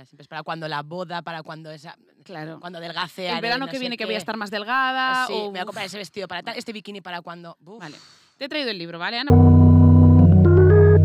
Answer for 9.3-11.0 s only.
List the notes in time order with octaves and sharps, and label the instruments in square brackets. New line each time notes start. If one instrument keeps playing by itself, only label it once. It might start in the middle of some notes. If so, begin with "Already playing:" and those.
Already playing: [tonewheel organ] F#2 D#3 B3
F3
F#3
F4
F#4
G#4